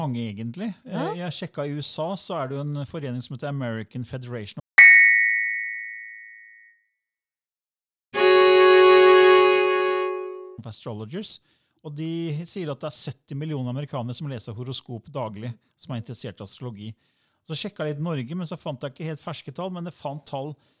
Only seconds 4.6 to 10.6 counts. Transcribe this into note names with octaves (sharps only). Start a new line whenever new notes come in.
A#6 B6 C#7
F#4 G#4 C#5